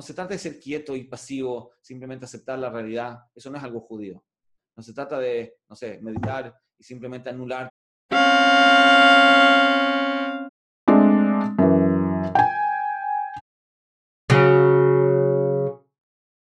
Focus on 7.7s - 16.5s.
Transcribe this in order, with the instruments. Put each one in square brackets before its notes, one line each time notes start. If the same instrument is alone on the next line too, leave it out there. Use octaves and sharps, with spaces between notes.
[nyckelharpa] C4 C#4 [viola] F5
[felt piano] G#3 A3 C4 D4
F#2 E3
G5 G#5
[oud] C#3 F#3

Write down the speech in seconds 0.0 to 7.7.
se trata de ser quieto y pasivo, simplemente aceptar la realidad. Eso no es algo judío. No se trata de, no sé, meditar y simplemente anular